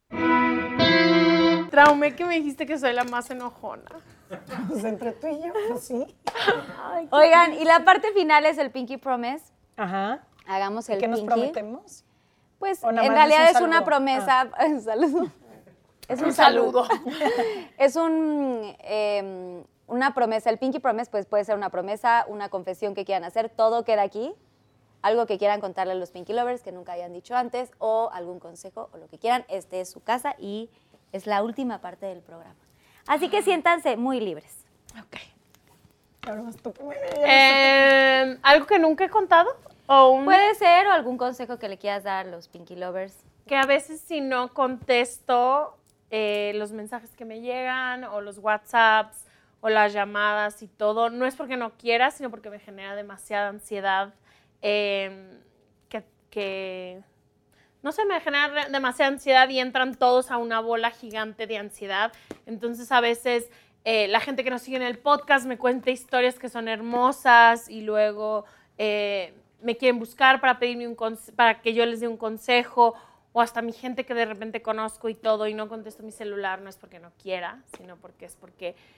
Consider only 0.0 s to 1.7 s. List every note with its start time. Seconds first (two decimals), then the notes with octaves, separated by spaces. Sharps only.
0.15 B3 E4 B4
0.79 F3 E4 C5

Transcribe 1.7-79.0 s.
traumé que me dijiste que soy la más enojona. Pues entre tú y yo, pues sí. Oigan, y la parte final es el Pinky Promise. Ajá. Hagamos el ¿Qué nos Pinky. prometemos? Pues ¿O nada en más es realidad un es, una promesa. Saludo. Es un, Un saludo. saludo. es un, eh, una promesa. El Pinky Promise pues, puede ser una promesa, una confesión que quieran hacer. Todo queda aquí. Algo que quieran contarle a los Pinky Lovers que nunca hayan dicho antes o algún consejo o lo que quieran. Este es su casa y es la última parte del programa. Así que siéntanse muy libres. Ok. Eh, ¿Algo que nunca he contado? O un, Puede ser o algún consejo que le quieras dar a los Pinky Lovers. que a veces si no contesto eh, los mensajes que me llegan o los WhatsApps o las llamadas y todo, no es porque no quiera, sino porque me genera demasiada ansiedad. Eh, que, no sé, me genera demasiada ansiedad y entran todos a una bola gigante de ansiedad. Entonces a veces eh, la gente que nos sigue en el podcast me cuenta historias que son hermosas y luego eh, me quieren buscar para pedirme un para que yo les dé un consejo o hasta mi gente que de repente conozco y todo y no contesto mi celular no es porque no quiera, sino porque es porque